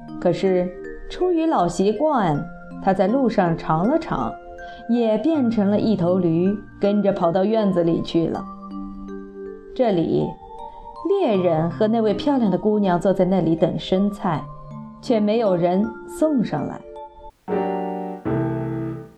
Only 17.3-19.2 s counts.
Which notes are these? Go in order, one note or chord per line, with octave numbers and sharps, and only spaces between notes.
F#3 A#3 D4 G4
C2 C3 E3 A3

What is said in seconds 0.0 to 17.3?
可是出于老习惯，她在路上尝了尝，也变成了一头驴，跟着跑到院子里去了。这里，猎人和那位漂亮的姑娘坐在那里等生菜。却没有人送上来。